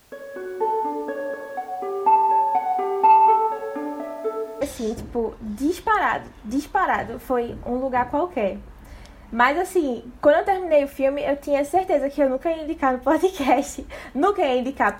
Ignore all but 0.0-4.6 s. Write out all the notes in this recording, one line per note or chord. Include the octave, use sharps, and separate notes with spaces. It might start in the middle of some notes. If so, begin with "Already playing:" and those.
C#5
F#4
A4
D4
C#5
C#5
F#5
G4
A5
C#5
F#5
G4
A5
A4
C#5
D4
E5
A4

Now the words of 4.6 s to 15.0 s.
assim, tipo, disparado, disparado, foi Um Lugar Qualquer. Mas assim, quando eu terminei o filme, eu tinha certeza que eu nunca ia indicar no podcast. nunca ia indicar,